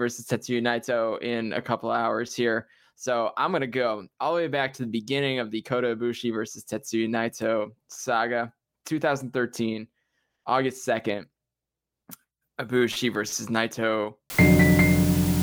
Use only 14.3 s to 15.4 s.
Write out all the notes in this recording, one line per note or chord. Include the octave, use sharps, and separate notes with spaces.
F1 F2 D3 F#3 C7
B6
C7